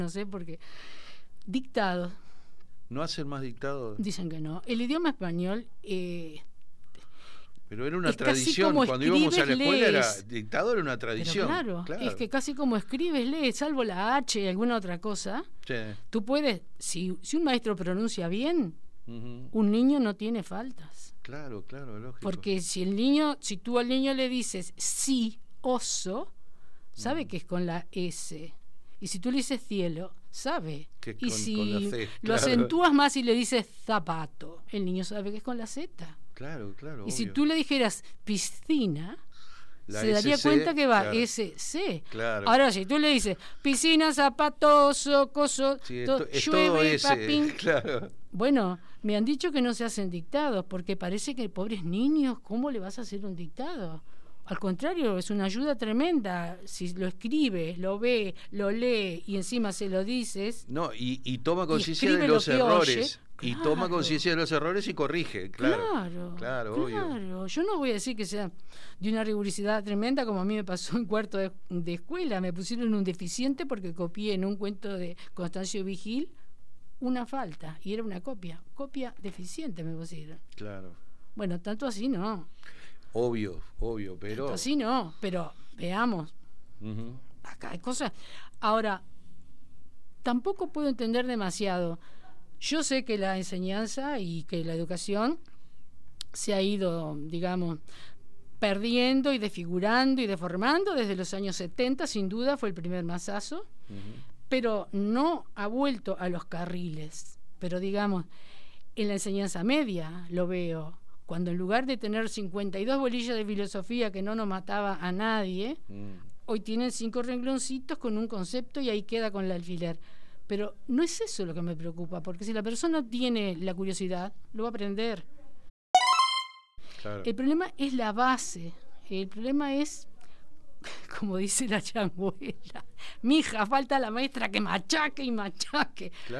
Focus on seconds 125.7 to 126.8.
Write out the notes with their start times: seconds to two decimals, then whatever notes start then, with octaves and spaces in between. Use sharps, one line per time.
125.95 F#5
126.01 B5
126.07 C6
126.13 E6
126.19 C6